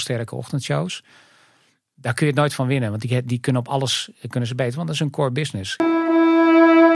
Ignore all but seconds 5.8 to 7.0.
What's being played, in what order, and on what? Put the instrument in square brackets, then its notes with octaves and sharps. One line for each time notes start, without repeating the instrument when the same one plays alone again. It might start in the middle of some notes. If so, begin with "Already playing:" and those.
Already playing: [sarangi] E4
E4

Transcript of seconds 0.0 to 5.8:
sterke ochtendshows. Daar kun je het nooit van winnen, want die, die kunnen op alles kunnen ze beter. Want dat is een core business.